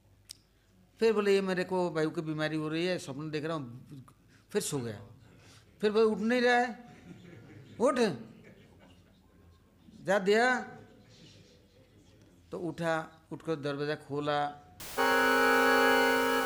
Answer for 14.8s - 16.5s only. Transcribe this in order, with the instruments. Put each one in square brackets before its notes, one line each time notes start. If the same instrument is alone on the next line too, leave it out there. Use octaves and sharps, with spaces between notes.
[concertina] C4 G#4 A#4 C#5 F#6